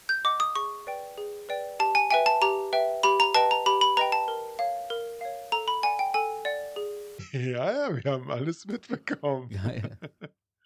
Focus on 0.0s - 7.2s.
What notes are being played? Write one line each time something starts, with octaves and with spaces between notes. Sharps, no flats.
G6
D#5 F#5 D6
D#6
G#4 C#6
B4 D5 G5
G#4
B4 D5 G5
G4 A5
G#5
B4 E5 G5 G#5
A5
G4 A#5
B4 E5 G5
G4 B5
A#5
B4 D#5 G5 A5
A#5
G4 B5
B5
B4 D#5 G5 A#5
A5
A#4
C#5 F5
A#4
C#5 F5
A4 A#5
B5
D5 F#5 G#5
G5
A4 G#5
D5 F#5
G#4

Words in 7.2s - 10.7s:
ja, ja, wir haben alles mitbekommen. Ja, ja.